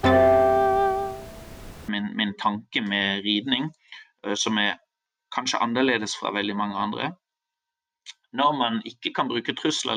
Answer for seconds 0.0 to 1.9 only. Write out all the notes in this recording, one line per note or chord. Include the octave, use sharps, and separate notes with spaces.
F#2 A3 C4 G4 A6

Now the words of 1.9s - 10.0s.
min, min tanke med ridning, eh, som er kanskje annerledes fra veldig mange andre. Når man ikke kan bruke trusler